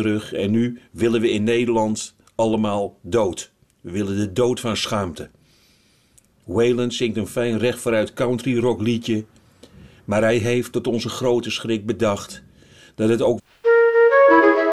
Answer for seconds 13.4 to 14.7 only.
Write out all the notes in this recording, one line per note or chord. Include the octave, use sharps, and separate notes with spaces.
A#4
A#4
C#5
E4
G#4
E5